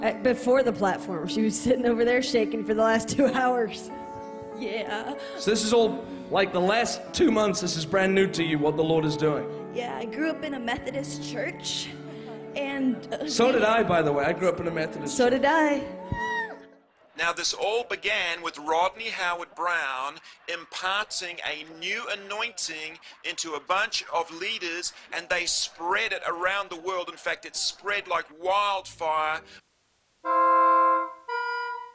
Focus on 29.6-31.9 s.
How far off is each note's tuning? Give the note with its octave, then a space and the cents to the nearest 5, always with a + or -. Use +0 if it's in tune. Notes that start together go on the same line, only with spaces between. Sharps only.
E4 +0 C5 +0 F5 -15
A#4 +35 B5 +0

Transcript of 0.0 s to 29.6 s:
Uh, Before the platform, she was sitting over there shaking for the last two hours. Yeah. So this is all like the last two months, this is brand new to you, what the Lord is doing. Yeah, I grew up in a Methodist church, and uh, So did I, by the way. I grew up in a Methodist. So did I. Now, this all began with Rodney Howard-Browne imparting a new anointing into a bunch of leaders, and they spread it around the world. In fact, it spread like wildfire.